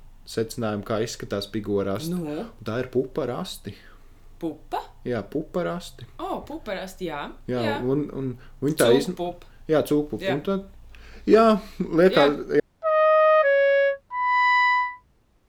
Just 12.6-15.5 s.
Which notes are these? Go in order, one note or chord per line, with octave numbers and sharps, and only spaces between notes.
D#5
C#5
B5